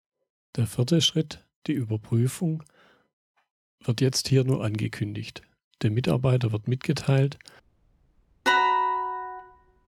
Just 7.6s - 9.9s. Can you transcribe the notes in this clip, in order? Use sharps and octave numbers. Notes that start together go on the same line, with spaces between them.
F#4 A#5 B5